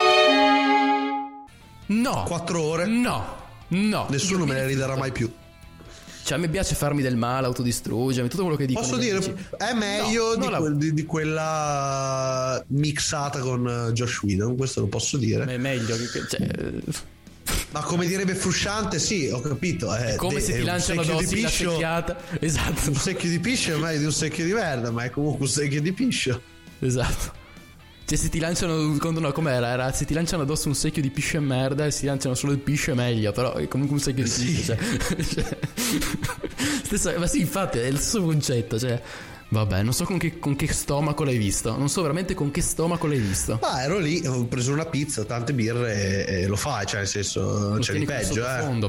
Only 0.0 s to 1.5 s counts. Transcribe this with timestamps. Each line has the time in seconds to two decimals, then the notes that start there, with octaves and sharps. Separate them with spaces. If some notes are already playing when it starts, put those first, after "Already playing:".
Already playing: F#4 A4 D#5
0.28 C#4 G#4